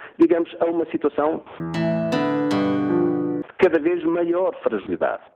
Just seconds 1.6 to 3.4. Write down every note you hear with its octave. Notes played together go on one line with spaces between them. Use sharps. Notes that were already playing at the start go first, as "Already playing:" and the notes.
Already playing: E2
A2 E3
D3 B3
G2 B2
F3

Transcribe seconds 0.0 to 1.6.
digamos, a uma situação